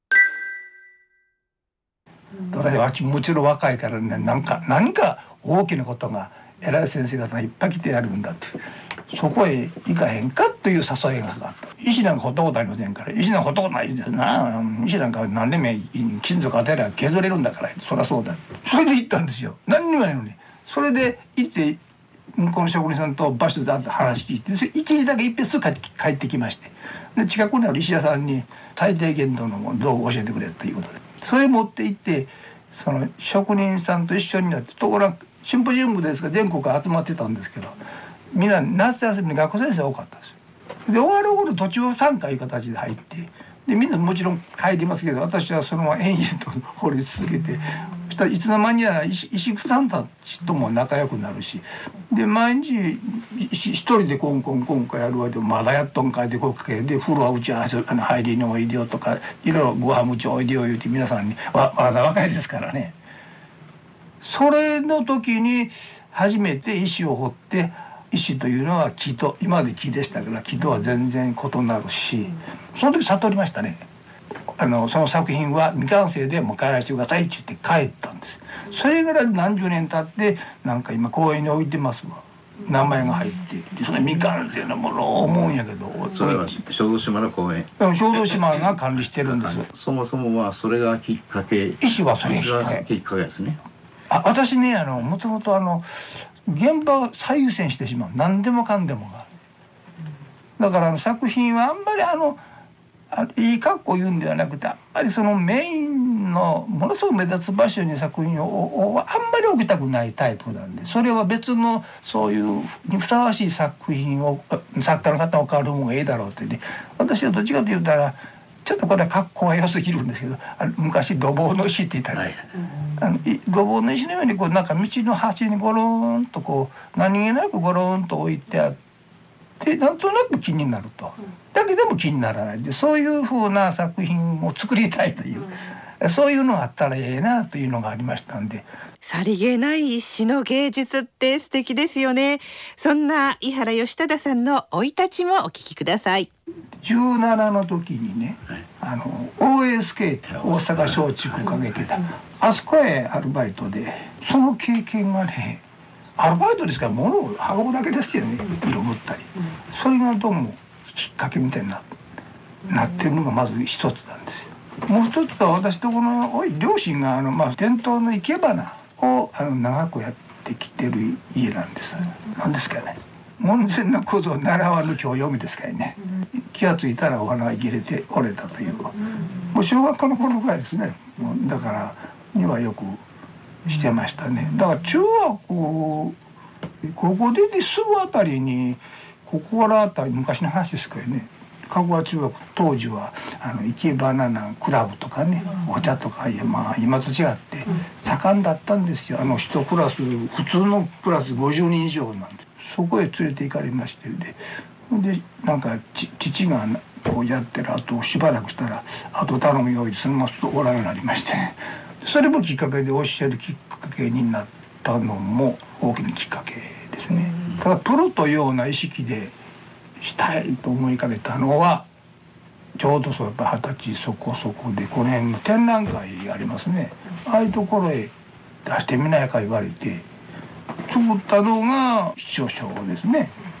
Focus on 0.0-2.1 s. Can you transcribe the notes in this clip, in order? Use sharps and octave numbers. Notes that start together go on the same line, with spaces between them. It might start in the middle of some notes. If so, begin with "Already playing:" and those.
G6 B6